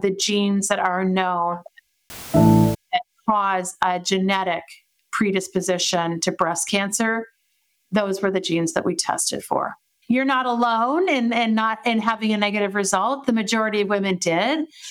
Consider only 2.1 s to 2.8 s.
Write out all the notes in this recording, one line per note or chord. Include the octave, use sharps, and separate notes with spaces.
A1 A2 A3 D4 E5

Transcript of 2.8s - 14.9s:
cause a genetic predisposition to breast cancer, those were the genes that we tested for you're not alone in, in not in having a negative result. The majority of women did.